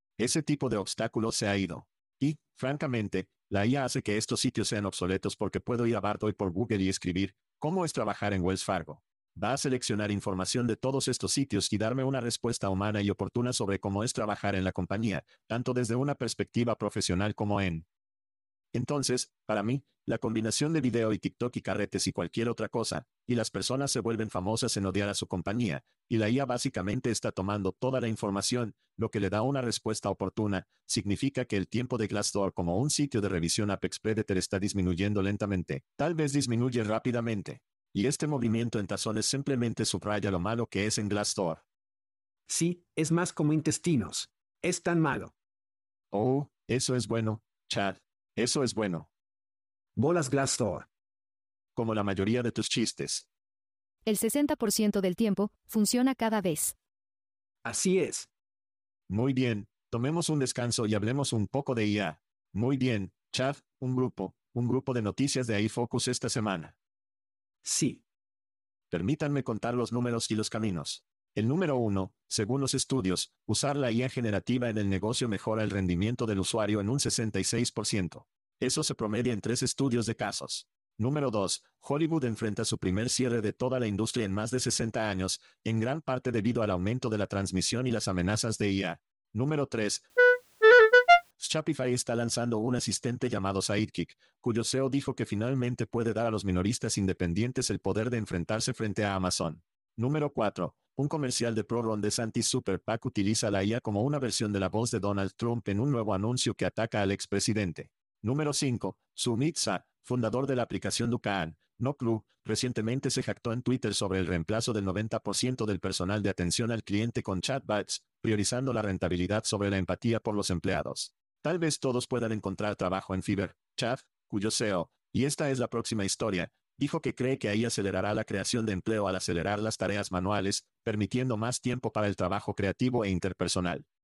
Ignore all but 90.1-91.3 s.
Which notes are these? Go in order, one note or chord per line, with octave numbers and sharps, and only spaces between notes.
B4
A4
B4
A4
B4
F5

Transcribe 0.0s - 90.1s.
Ese tipo de obstáculo se ha ido. Y, francamente, la IA hace que estos sitios sean obsoletos porque puedo ir a Bartoy por Google y escribir, ¿cómo es trabajar en Wells Fargo? Va a seleccionar información de todos estos sitios y darme una respuesta humana y oportuna sobre cómo es trabajar en la compañía, tanto desde una perspectiva profesional como en entonces, para mí, la combinación de video y TikTok y carretes y cualquier otra cosa, y las personas se vuelven famosas en odiar a su compañía, y la IA básicamente está tomando toda la información, lo que le da una respuesta oportuna, significa que el tiempo de Glassdoor como un sitio de revisión Apex Predator está disminuyendo lentamente, tal vez disminuye rápidamente. Y este movimiento en tazones simplemente subraya lo malo que es en Glassdoor. Sí, es más como intestinos. Es tan malo. Oh, eso es bueno, Chad. Eso es bueno. Bolas Glassdoor. Como la mayoría de tus chistes. El 60% del tiempo, funciona cada vez. Así es. Muy bien, tomemos un descanso y hablemos un poco de IA. Muy bien, Chad, un grupo, un grupo de noticias de iFocus esta semana. Sí. Permítanme contar los números y los caminos. El número uno, según los estudios, usar la IA generativa en el negocio mejora el rendimiento del usuario en un 66%. Eso se promedia en tres estudios de casos. Número 2. Hollywood enfrenta su primer cierre de toda la industria en más de 60 años, en gran parte debido al aumento de la transmisión y las amenazas de IA. Número 3.